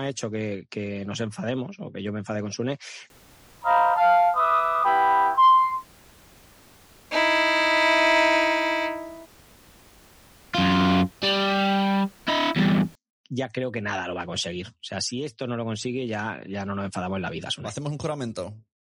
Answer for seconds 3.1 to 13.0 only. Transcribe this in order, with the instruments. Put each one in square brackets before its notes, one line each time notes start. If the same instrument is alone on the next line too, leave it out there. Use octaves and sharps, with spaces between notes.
[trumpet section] C5 D#5 F5 A#5 B5
F5 A5
B4 E5 D6 D#6
B3 E4 G4 B4 G5 B5
C6
[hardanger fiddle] D#4 E4
[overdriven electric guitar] F#2 F4
G3
E4 D#5
E2 G2